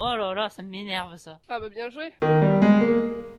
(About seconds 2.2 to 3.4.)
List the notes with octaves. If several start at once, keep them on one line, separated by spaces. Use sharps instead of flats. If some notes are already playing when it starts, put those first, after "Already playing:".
D#3
G3
G#3
A#3